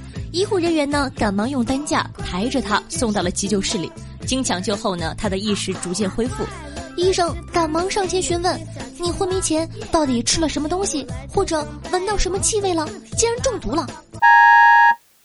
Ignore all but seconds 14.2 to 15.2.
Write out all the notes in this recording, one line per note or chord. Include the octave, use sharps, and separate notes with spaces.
G#5 A#5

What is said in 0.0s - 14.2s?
医护人员呢赶忙用担架抬着他送到了急救室里，经抢救后呢，他的意识逐渐恢复。医生赶忙上前询问：“你昏迷前到底吃了什么东西，或者闻到什么气味了？竟然中毒了？”